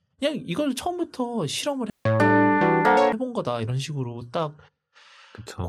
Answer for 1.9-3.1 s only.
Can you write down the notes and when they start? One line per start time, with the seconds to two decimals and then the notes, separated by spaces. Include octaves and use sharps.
2.05 A2 C#5
2.20 G3 D4 A4
2.61 E3 G3 F#4
2.85 A#3 A4 C5 F#5
2.97 C#5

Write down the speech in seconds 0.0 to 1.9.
그냥 이걸 처음부터 실험을